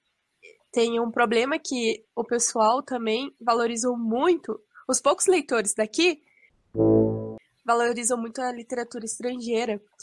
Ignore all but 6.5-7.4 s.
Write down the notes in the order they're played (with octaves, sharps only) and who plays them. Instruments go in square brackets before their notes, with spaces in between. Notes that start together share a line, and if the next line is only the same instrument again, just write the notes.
[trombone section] A1 A2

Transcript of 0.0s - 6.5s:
tem um problema que o pessoal também valorizou muito, os poucos leitores daqui